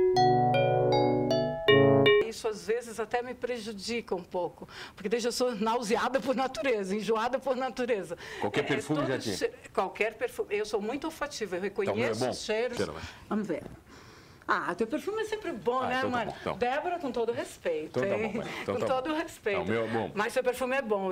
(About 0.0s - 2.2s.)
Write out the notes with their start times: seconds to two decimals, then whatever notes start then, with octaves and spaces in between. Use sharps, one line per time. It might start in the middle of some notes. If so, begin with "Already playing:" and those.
Already playing: F#4
0.16 B2 D3 F#5
0.54 C#5
0.92 G#5
1.31 E5
1.68 A2 C#3 G#4
2.06 G#4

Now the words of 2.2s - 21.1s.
Isso às vezes até me prejudica um pouco. Porque desde eu sou nauseada por natureza, enjoada por natureza. Qualquer perfume todo já che- Qualquer perfume. Eu sou muito olfativa, eu Então, é reconheço bom? os cheiros. Vamos ver. Ah, teu perfume é sempre bom, Ah, né, então tá mano? bom, então. Débora, com todo respeito. Então tá bom. Então com tá todo bom. respeito. Não, meu é bom. Mas seu perfume é bom.